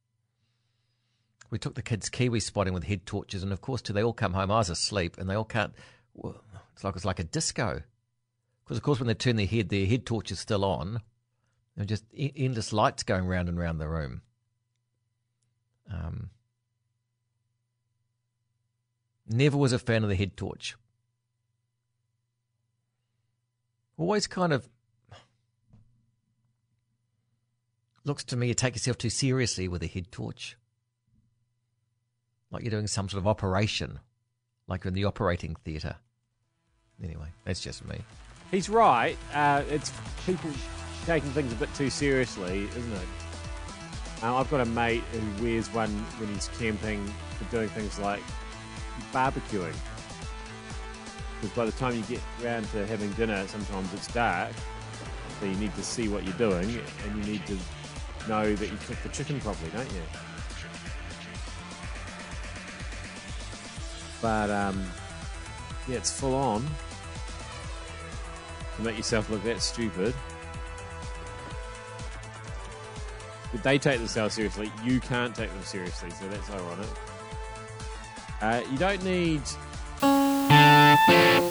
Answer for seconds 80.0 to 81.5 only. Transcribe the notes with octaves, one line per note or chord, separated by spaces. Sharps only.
C#4
D3 A5
F3 A3 C#4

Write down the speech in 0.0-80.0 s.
We took the kids kiwi spotting with head torches, and of course, till they all come home, I was asleep, and they all can't. It's like it's like a disco. Because of course, when they turn their head, their head torch is still on. Are just endless lights going round and round the room. Um, never was a fan of the head torch. Always kind of looks to me you take yourself too seriously with a head torch. Like you're doing some sort of operation, like you're in the operating theatre. Anyway, that's just me. He's right. Uh, it's people taking things a bit too seriously, isn't it? Uh, I've got a mate who wears one when he's camping for doing things like barbecuing. Because by the time you get around to having dinner, sometimes it's dark. So you need to see what you're doing and you need to know that you cook the chicken properly, don't you? But, um, yeah, it's full on to make yourself look that stupid. But they take themselves seriously. You can't take them seriously, so that's ironic. Uh, you don't need